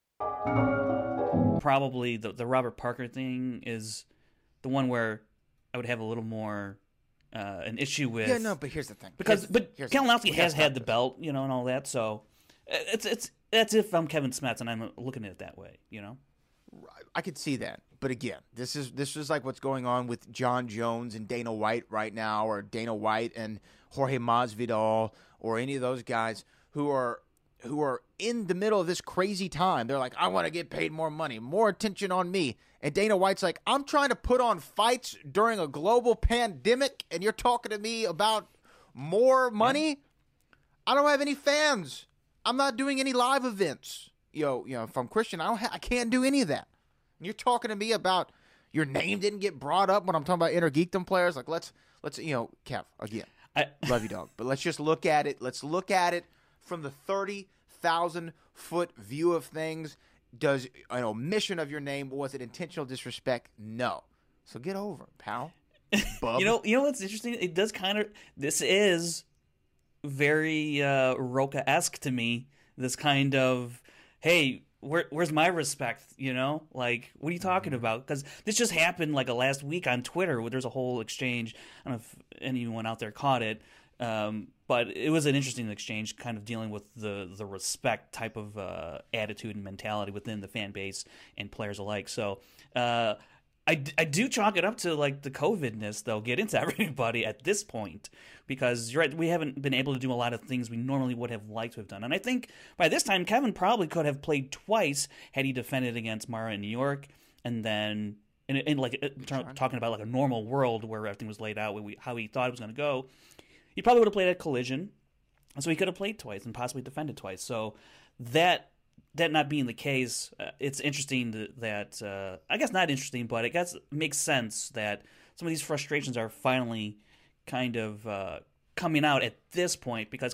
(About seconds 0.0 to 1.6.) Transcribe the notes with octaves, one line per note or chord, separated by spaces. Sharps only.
D#5 F#5 G#5 D6
A#1 F2 C#4 F#5 F6 C#7
G#1 C#5 C#6 F6
E4 D5 F#5
B4 C#5 D5 G5 G#5
G1 E2 G#2 E3 C5 E5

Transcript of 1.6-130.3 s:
probably the the Robert Parker thing is the one where I would have a little more uh, an issue with. Yeah, no, but here's the thing. because Here's- but. Kalinowski has had the belt, you know, and all that. So uh, it's it's that's if I'm Kevin Smets and I'm looking at it that way, you know. I could see that, but again, this is this is like what's going on with Jon Jones and Dana White right now, or Dana White and Jorge Masvidal, or any of those guys who are who are in the middle of this crazy time. They're like, I want to get paid more money, more attention on me, and Dana White's like, I'm trying to put on fights during a global pandemic, and you're talking to me about more money. I don't have any fans. I'm not doing any live events. Yo, you know, if I'm Christian, I don't ha- I can't do any of that. And you're talking to me about your name didn't get brought up when I'm talking about inner geekdom players. Like let's let's you know, Kev, again. I, Love you, dog. But let's just look at it. Let's look at it from the thirty thousand foot view of things. Does an omission of your name was it intentional disrespect? No. So get over it, pal. Bub. you know, you know what's interesting? It does kind of. This is very uh, Roca esque to me. This kind of, hey, where, where's my respect? You know, like what are you talking about? Because this just happened like a last week on Twitter. Where there's a whole exchange. I don't know if anyone out there caught it. Um, but it was an interesting exchange, kind of dealing with the the respect type of uh, attitude and mentality within the fan base and players alike. So uh, I, I do chalk it up to like the COVIDness though, get into everybody at this point because you're right, we haven't been able to do a lot of things we normally would have liked to have done. And I think by this time, Kevin probably could have played twice had he defended against Mara in New York and then in, in like uh, talking about like a normal world where everything was laid out, we, how he thought it was going to go, he probably would have played at Collision, so he could have played twice and possibly defended twice. So that that not being the case, uh, it's interesting that, uh, I guess not interesting, but it guess makes sense that some of these frustrations are finally kind of uh, coming out at this point because